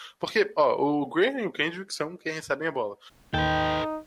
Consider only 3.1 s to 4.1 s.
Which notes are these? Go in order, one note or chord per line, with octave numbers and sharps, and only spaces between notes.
D#2 D#4 A4 B4 G5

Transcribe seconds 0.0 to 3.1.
Porque, ó, o Graham e o Kendrick são quem recebem a bola.